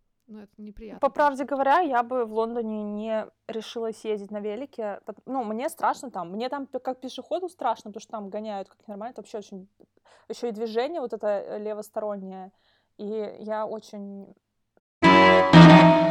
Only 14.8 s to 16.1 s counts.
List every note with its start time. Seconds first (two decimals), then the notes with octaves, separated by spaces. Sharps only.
15.03 F#2 E4
15.53 E2 D#4
15.70 F2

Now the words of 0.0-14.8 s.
ну, это неприятно. По правде говоря, я бы в Лондоне не решила съездить на велике. Ну, мне страшно там. Мне там как пешеходу страшно, потому что там гоняют как нормально. Это вообще очень... Еще и движение вот это левостороннее. И я очень...